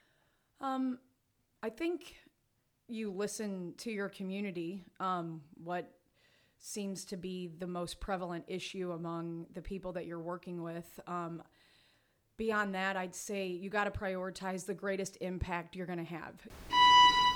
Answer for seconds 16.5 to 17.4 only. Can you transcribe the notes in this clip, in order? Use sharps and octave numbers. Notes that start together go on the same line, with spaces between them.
B5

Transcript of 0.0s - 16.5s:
Um, I think you listen to your community. Um, what seems to be the most prevalent issue among the people that you're working with. Um, beyond that, I'd say you got to prioritize the greatest impact you're going to have.